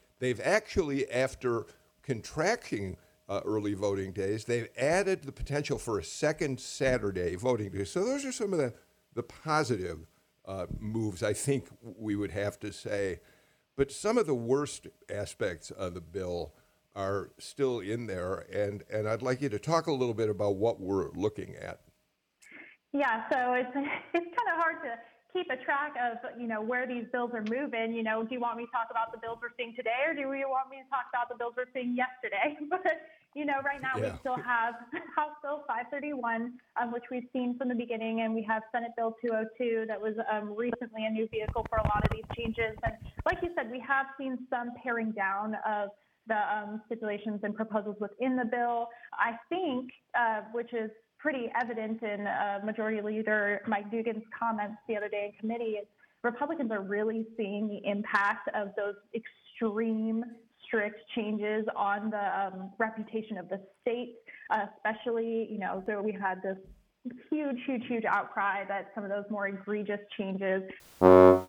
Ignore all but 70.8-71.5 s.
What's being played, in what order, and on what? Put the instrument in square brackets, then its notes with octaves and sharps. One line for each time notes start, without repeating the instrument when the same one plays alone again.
[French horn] F#2